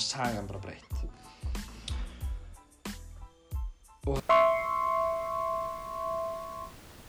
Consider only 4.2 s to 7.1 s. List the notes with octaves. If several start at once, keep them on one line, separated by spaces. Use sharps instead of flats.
E5 C6 C#6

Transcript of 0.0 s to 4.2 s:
sagan bara breytt. Og